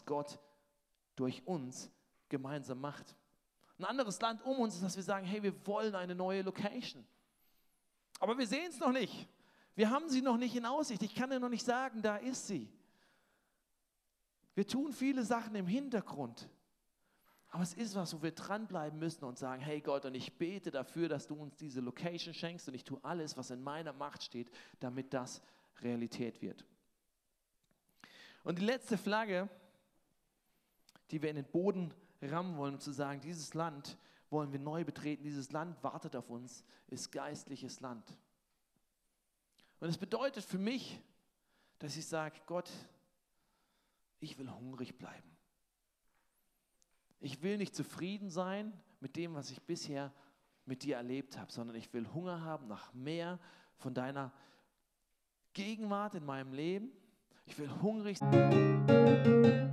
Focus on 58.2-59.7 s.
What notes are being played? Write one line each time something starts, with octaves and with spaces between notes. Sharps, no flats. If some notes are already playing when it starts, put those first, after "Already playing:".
Already playing: C#3 G#3
C#4 F4
D#4 G4
A#3 C#4
C4
A#3
C4